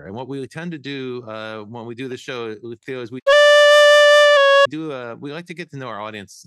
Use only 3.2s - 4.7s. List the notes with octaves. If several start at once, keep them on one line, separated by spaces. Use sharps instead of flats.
C#5
D5
C#5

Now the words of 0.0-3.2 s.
And what we tend to do uh, when we do the show, Theo, is we